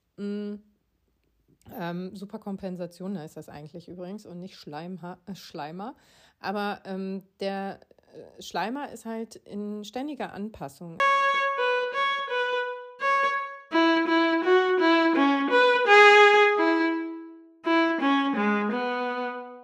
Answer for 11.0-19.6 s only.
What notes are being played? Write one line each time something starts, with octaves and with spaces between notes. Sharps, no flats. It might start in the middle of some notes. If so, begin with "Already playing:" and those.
Already playing: C#5
B4
C#5
B4
C#5
E4
E4
F#4
E4
C#4
B4
G#4
E4
E4
C#4
G#3
B3